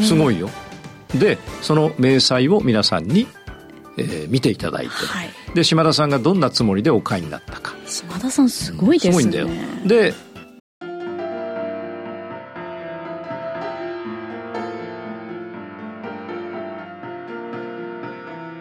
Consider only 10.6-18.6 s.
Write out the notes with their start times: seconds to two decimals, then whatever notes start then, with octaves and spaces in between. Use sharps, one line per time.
10.81 F3 F4
11.00 F4
11.07 G2
11.18 E4 G4
11.31 A#3
11.37 E4
11.56 G2 E4
11.81 F3
12.06 G2
12.30 C3
12.56 F2
12.81 E3
13.05 F2 E4
13.24 E4
13.30 C3
13.43 E4
13.55 F2
13.61 E4 G4
13.80 F3
14.05 A2
14.30 A#3
14.54 A2 F4 A4
14.79 F3
15.05 A2
15.29 F3
15.54 G2
15.79 A3
16.04 G2 G4 A#4
16.28 F3 F4 A4
16.53 G2 E4 G4
16.78 F3 F4
17.03 C3 F4
17.28 A#3 F4
17.53 C3 F4
17.78 F3
18.03 C3
18.27 E3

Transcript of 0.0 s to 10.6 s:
すごいよ。でその明細を皆さんにえー、見ていただいて、はい、で島田さんがどんなつもりでお買いになったか。島田さんすごいですね、すごいんだよ。で